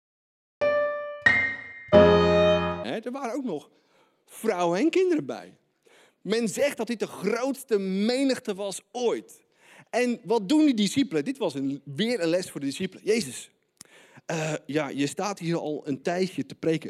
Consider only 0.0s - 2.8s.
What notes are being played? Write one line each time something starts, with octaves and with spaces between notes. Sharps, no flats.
D5
A#6 C7
F2 G#3 D#5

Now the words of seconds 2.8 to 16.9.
Hè? Er waren ook nog vrouwen en kinderen bij. Men zegt dat dit de grootste menigte was ooit. En wat doen die discipelen? Dit was weer een les voor de discipelen. Jezus, uh, ja, je staat hier al een tijdje te preken.